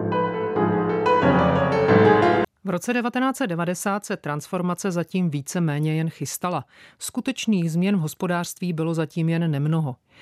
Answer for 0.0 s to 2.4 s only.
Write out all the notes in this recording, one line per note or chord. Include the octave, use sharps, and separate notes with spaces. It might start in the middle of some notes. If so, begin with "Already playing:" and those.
Already playing: A1 G#2 F3 A3
B4
A4
A1 G#2 F3 G#4
G#4
A4
B4
F1 F2 C#3 F#3 C#5
D5
C#5
A4
A1 G#2 F#3 A3 A4
G#4
F4